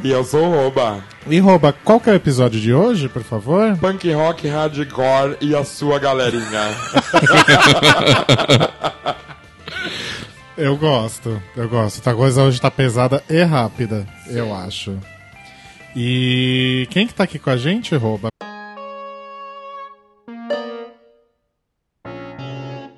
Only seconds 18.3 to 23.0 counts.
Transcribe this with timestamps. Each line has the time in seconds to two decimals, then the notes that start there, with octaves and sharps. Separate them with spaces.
18.41 G#3 G#5
18.77 C#5
20.28 A#3
20.50 B3 D5
22.05 A#1 C#4
22.39 D2 C3 C#4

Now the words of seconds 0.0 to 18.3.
E eu sou o Roba. E Roba, qual que é o episódio de hoje, por favor? Punk rock, hardcore e a sua galerinha. eu gosto, eu gosto. A coisa hoje tá pesada e rápida, Sim. eu acho. E quem que tá aqui com a gente, Rouba?